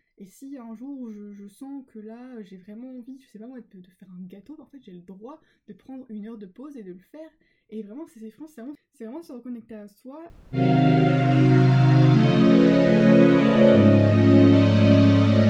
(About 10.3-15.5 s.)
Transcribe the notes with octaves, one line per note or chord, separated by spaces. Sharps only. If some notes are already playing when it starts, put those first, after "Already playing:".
C3 D#3 F#3 F5
F5
F5
C#3 F3 A3 C#4 D#5
B4
C#5
D5
G#2 F3 A3 C#4 D#5
D#5
D5